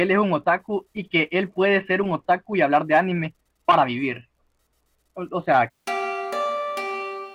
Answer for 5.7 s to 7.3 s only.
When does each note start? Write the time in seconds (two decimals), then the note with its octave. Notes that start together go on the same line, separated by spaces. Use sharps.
5.87 G4 F5
6.32 D5
6.77 G4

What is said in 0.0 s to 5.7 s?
él es un otaku y que él puede ser un otaku y hablar de anime para vivir. O, o sea,